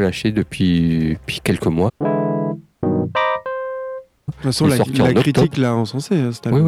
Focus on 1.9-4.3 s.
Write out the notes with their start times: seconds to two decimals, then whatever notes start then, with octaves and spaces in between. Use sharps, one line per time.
2.01 D3 E3 G#3 E4
2.83 G2 B2 D#3 F#3
3.15 C5 D#5 A#5 B5 D6 A#6
3.46 C5